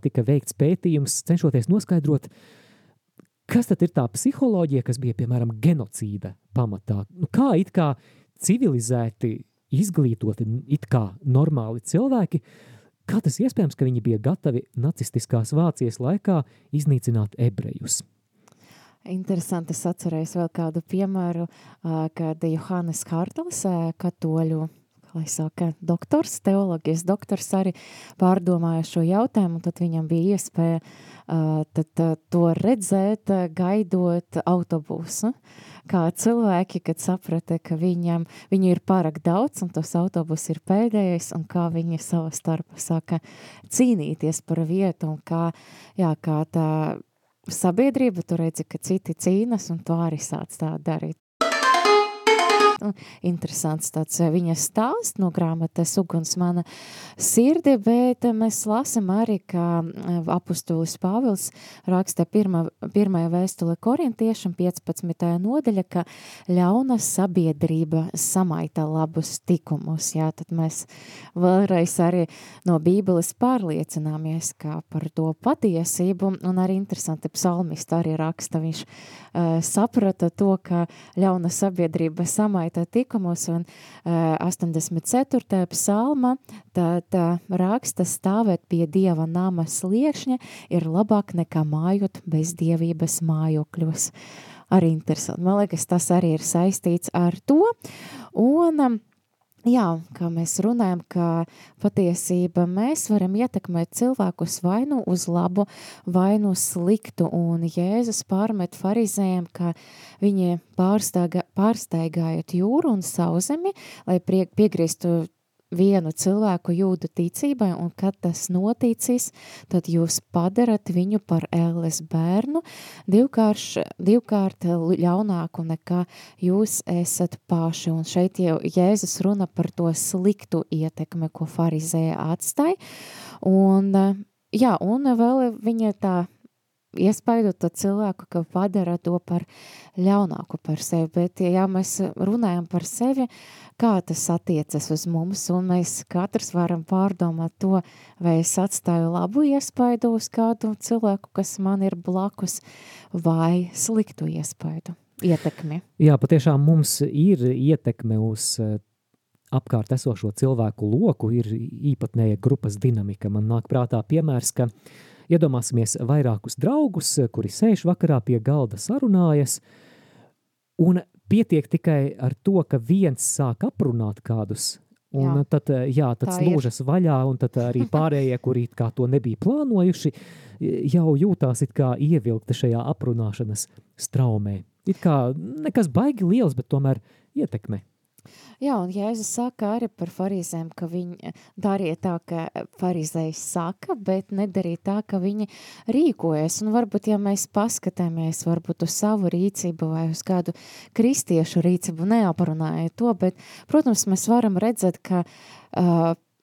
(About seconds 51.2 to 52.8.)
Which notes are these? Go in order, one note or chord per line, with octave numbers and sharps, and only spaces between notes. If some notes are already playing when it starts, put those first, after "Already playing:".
E5
D5
C5
F4
G#4
A4
F4
G#4
G#4